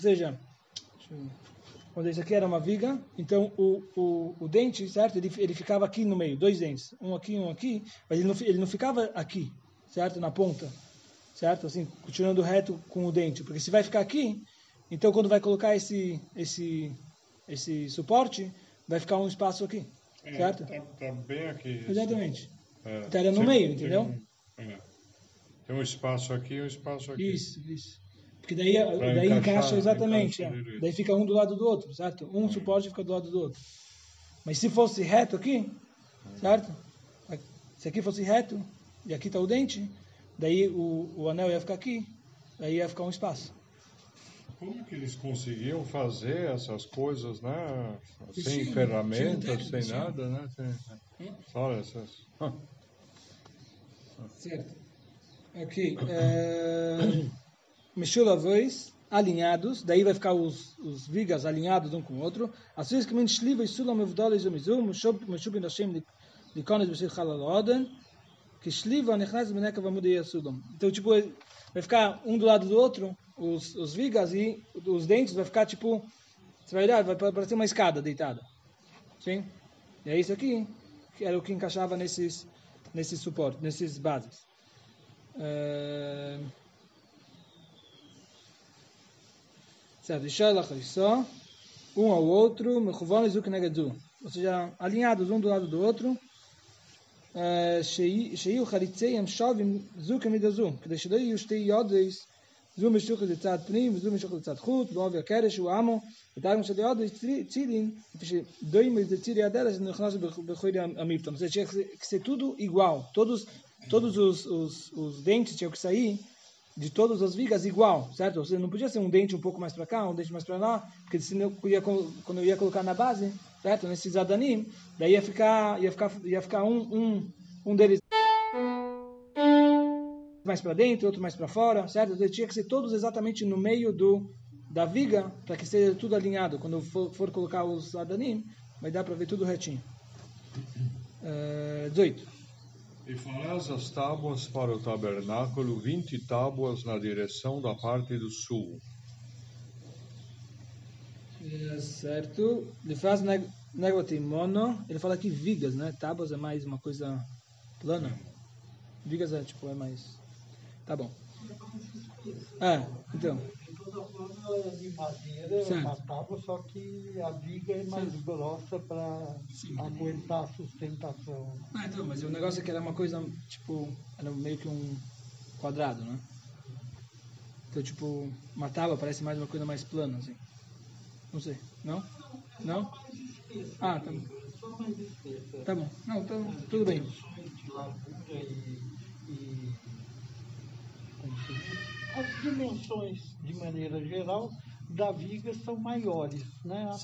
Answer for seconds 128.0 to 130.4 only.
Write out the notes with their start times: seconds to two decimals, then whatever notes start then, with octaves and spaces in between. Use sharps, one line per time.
128.12 A4
128.53 B3
129.36 D4